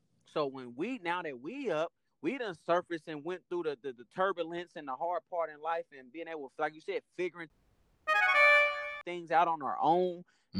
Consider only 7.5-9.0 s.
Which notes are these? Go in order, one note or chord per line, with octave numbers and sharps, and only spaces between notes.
D#5
G#5
F#5
C#6
D5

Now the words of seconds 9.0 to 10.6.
things out on our own, mm-hmm.